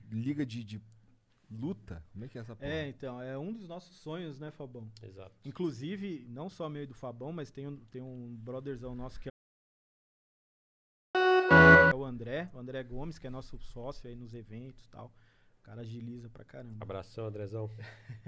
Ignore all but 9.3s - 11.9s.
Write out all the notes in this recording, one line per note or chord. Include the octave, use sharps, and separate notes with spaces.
F#4
E2 C#4 B4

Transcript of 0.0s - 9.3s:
liga de, de luta? Como é que é essa porra? É, então, é um dos nossos sonhos, né, Fabão? Exato. Inclusive, não só meu e do Fabão, mas tem um, tem um brotherzão nosso que